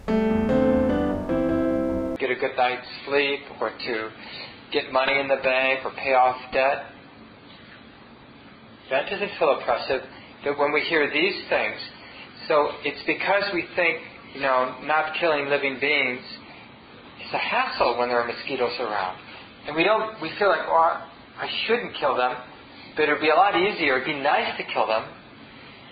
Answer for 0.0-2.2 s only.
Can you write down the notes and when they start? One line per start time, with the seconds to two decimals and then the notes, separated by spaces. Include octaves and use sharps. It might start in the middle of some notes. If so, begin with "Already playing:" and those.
0.08 G3 A3
0.29 E2
0.49 D3 A3 C4
0.68 E2
0.88 G3 B3 D4
1.09 F#2
1.29 E3 C4 E4
1.49 F#2 C4 E4
1.69 G3
1.89 F#2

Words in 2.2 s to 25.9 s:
get a good night's sleep or to get money in the bank or pay off debt. That doesn't feel oppressive. But when we hear these things, so it's because we think, you know, not killing living beings is a hassle when there are mosquitoes around. And we don't, we feel like, oh, I shouldn't kill them, but it would be a lot easier. It'd be nice to kill them.